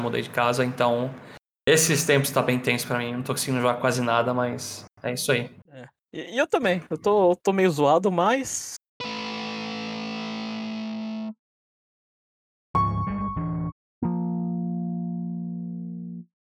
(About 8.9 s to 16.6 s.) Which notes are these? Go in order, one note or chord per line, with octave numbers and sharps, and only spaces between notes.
A3 B4
D2 G#2 F3 C#6
G1 G3 G#3
D1 E3 D4
F3 A#3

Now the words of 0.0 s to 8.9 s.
Mudei de casa, então esses tempos tá bem tenso pra mim. Não tô conseguindo jogar quase nada, mas é isso aí. É. E, e, eu também. Eu tô, eu tô meio zoado, mas